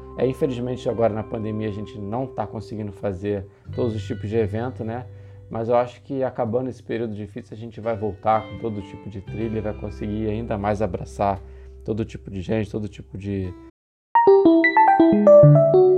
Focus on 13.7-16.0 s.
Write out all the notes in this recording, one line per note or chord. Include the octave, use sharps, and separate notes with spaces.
A#5
G4
E4
B6
A5
G5
E4
G#3
D5
D3
E5
F#4